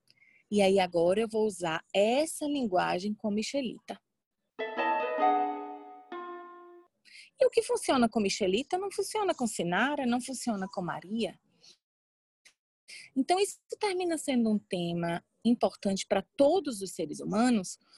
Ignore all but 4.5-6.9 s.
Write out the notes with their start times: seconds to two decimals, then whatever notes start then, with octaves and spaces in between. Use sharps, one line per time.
4.59 A4 E5
4.77 E4 C#5 D#5 A5
5.00 B4 D#5
5.18 D4 G#4 F#5
6.12 F4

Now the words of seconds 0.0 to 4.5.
E aí, agora eu vou usar essa linguagem com Michelita.